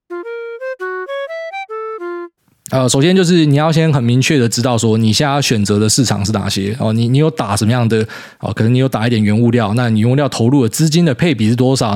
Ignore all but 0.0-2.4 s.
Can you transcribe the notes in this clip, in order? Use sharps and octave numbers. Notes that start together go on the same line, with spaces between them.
F4
A#4
C5
F#4
C#5
E5
G5
A4
F4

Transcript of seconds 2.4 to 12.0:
呃，首先就是你要先很明确的知道说你现在要选择的市场是哪些哦，你你有打什么样的哦，可能你有打一点原物料，那你原物料投入的资金的配比是多少？